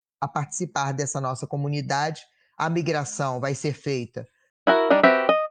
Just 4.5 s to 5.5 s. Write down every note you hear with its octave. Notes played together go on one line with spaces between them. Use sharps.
E4 F#4 A#4
G3 D4 D#4
C4 F#4 G4 B4 E5
D#5